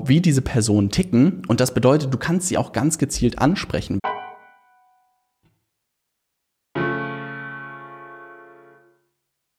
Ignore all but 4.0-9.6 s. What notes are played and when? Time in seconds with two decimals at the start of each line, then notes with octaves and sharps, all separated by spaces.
4.04 F#5 G5 B5
6.75 C#3 F3 A3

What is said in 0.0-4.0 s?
wie diese Personen ticken. Und das bedeutet, du kannst sie auch ganz gezielt ansprechen.